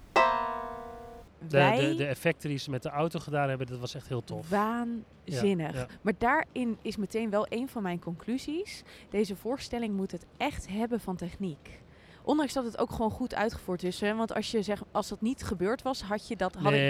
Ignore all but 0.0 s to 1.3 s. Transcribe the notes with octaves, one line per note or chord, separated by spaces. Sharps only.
A#3 B3 C5 E5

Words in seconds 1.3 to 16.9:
De, wij de, de effecten die ze met de auto gedaan hebben, dat was echt heel tof. waanzinnig. Ja, ja. Maar daarin is meteen wel een van mijn conclusies. Deze voorstelling moet het echt hebben van techniek. Ondanks dat het ook gewoon goed uitgevoerd is. Hè? Want als, je zegt, als dat niet gebeurd was, had, je dat, had Nee, ik